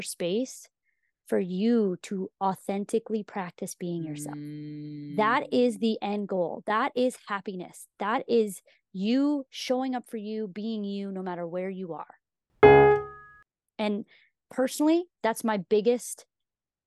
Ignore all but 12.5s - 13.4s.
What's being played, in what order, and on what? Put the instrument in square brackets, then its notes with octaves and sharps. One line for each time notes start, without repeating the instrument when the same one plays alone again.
[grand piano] C#2 G#4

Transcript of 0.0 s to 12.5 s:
space for you to authentically practice being yourself. Mm. That is the end goal. That is happiness. That is you showing up for you, being you, no matter where you are.